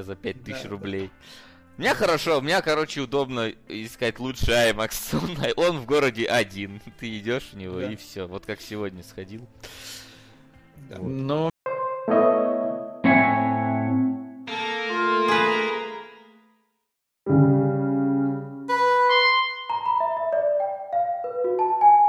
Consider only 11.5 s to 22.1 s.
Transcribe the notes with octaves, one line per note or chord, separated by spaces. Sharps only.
C5
A3 B3 E4 C#5 D#5 E5
A2 C4 C#5 E5 F#5 G#5
A#3 A4 A#5
A3 F4
G#4 B4 A#5
C#3 G3
B4
C6
A#5
B5
E5
E5
D5
G5
F5
B4
F#4
A5
G#5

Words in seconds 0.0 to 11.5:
за 5000 Да, рублей. У меня хорошо, у меня, короче, удобно искать лучший IMAX. Он, он в городе один. Ты идешь в него Да. и все. Вот как сегодня сходил. Да. Но